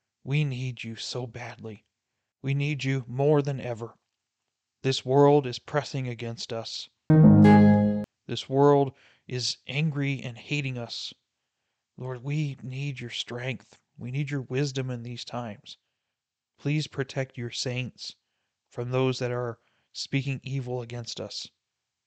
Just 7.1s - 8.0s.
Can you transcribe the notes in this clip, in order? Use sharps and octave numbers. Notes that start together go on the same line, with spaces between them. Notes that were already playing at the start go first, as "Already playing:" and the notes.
Already playing: D#3 D#4
G#2
G#4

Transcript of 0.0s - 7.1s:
we need you so badly. We need you more than ever. This world is pressing against us.